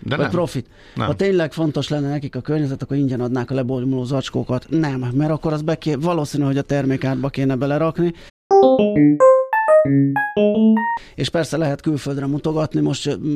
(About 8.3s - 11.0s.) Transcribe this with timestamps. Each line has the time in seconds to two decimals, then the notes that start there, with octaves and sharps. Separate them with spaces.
8.51 G4
8.63 C4
8.79 G#3
8.96 D3
9.20 C5
9.53 A5
9.68 D#5
9.85 C#3
10.16 G#5
10.37 G#3
10.55 A3
10.77 A#5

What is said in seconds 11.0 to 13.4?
és persze lehet külföldre mutogatni, most,